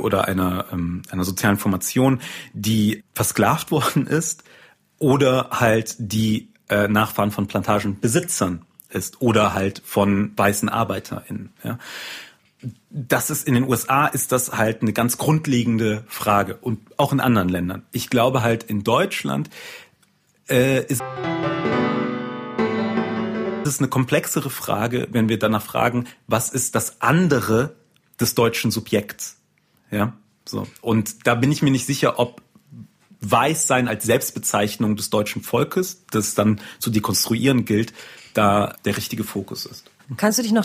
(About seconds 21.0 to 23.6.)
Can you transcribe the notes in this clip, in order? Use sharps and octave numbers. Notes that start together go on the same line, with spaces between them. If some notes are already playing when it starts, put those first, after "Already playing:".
Already playing: C3 C4
F#4
E3 E4
D3 D4
A3
B2 B3
A2 A3
G3
A2 A3
F#3
A3
G3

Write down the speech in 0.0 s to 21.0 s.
oder einer, ähm, einer sozialen Formation, die versklavt worden ist oder halt die äh, Nachfahren von Plantagenbesitzern ist oder halt von weißen ArbeiterInnen. Ja. Das ist in den USA ist das halt eine ganz grundlegende Frage und auch in anderen Ländern. Ich glaube halt in Deutschland äh, ist